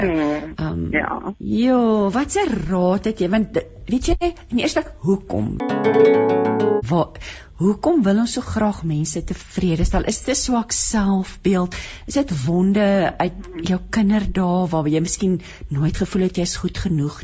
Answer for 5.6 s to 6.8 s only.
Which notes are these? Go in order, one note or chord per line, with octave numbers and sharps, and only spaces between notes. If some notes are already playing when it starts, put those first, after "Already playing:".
Already playing: B3 C#4
C#3 G#3
A2 A3
B3
F#3
C#4
A2
F#3
A2
G#3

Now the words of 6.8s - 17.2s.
Waar hoekom wil ons so graag mense tevrede stel? Is dit 'n swak selfbeeld? Is dit wonde uit jou kinderdae waar jy miskien nooit gevoel het jy's goed genoeg